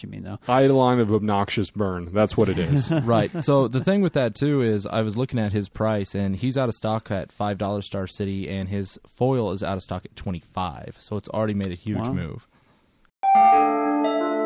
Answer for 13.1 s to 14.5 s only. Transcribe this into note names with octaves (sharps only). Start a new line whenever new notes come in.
G5
A3 F5
D4 A4
A3
D4
A4
D4 E5
F4 A4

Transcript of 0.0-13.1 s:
you mean though. Eidolon of Obnoxious Burn. That's what it is. right. So the thing with that too is I was looking at his price and he's out of stock at five dollars Star City and his foil is out of stock at twenty five. So it's already made a huge Wow. move.